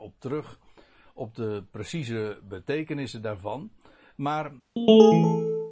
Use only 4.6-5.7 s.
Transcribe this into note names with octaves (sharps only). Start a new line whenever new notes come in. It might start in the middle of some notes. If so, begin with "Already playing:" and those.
A#3
A3
G#4
E3
A4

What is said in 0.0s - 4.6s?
op terug. Op de precieze betekenissen daarvan. Maar